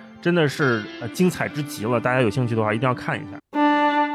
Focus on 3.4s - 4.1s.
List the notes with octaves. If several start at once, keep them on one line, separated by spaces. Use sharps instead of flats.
D4